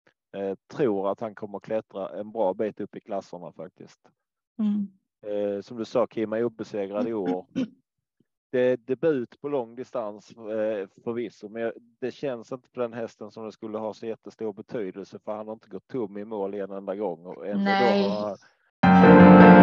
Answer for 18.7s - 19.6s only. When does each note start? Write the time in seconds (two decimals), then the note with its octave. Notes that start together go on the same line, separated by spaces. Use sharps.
18.83 F#2 G5
19.01 D3 F3 A#3
19.20 F#2
19.38 D3 F3 A#3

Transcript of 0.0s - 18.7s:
Eh, tror att han kommer klättra en bra bit upp i klasserna faktiskt. Mm. Eh, som du sa, Kim är obesegrad i år det är debut på lång distans eh, förvisso, men det känns inte på den hästen som det skulle ha så jättestor betydelse för han har inte gått tom i mål en enda gång och ändå Nej. Har,